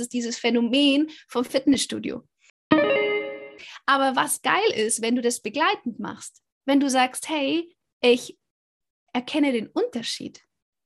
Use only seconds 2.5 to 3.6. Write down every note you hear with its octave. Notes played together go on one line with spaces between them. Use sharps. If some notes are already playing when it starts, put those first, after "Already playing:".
D#4
D5
G#4
C#5
G#4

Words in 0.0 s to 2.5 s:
ist dieses Phänomen vom Fitnessstudio.